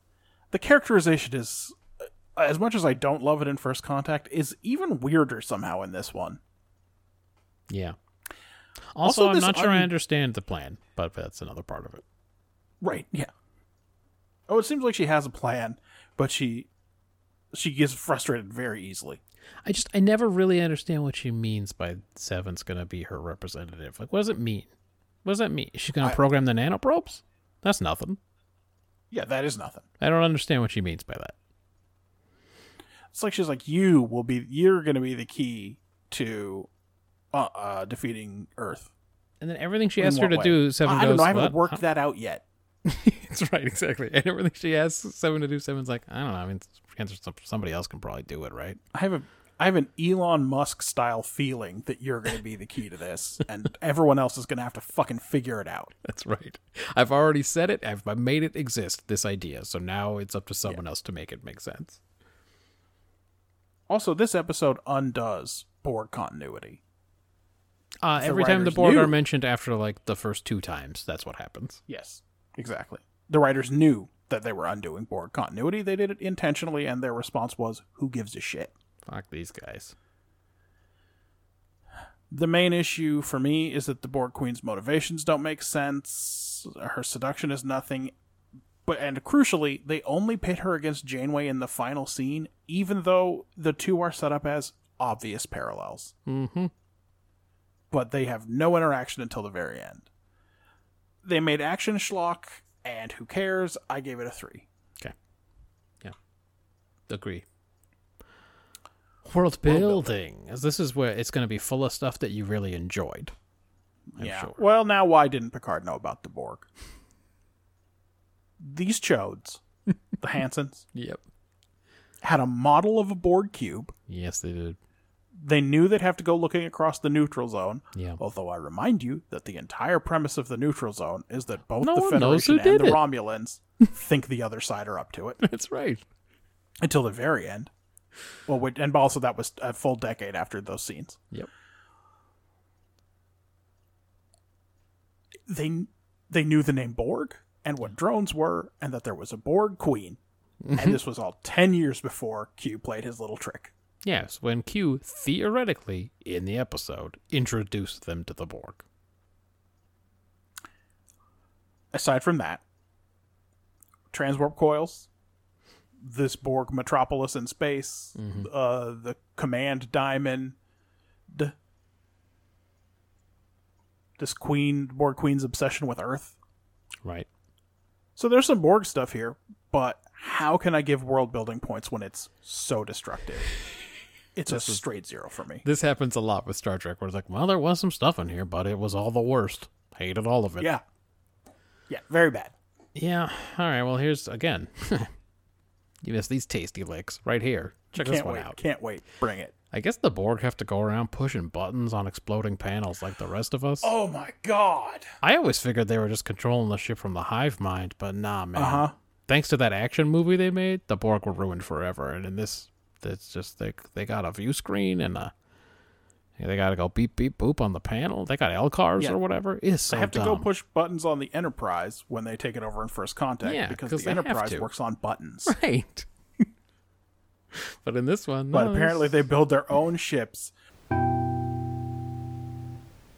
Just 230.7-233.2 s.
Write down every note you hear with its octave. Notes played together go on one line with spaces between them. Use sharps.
F#2 B2 E4 G5